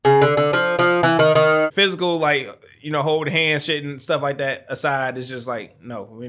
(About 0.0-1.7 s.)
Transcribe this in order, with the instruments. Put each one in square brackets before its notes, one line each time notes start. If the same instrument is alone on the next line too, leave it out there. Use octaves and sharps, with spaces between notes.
[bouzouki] C#3
D3
D3
F3
F3
E3
D#3
D#3